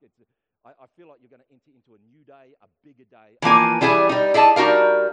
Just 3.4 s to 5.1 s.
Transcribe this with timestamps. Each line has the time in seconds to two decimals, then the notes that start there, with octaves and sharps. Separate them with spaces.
3.42 E3 F3 A#3 G#5
3.81 E3 G3 E4 G#4 G#5
4.09 G3 D#4
4.34 E4 G#4 D#5 A5
4.56 G3 D#4 F#4 A#4 F5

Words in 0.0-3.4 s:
It's, I, I feel like you're going to enter into a new day, a bigger day,